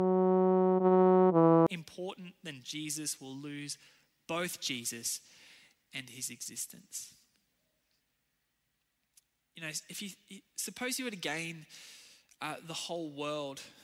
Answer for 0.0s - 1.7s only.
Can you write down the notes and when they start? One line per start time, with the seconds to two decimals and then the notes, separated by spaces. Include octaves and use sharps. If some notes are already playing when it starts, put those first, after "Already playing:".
Already playing: F#3
0.80 F#3
1.32 E3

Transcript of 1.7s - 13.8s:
important than Jesus will lose both Jesus and his existence. You know, if you suppose you were to gain uh, the whole world,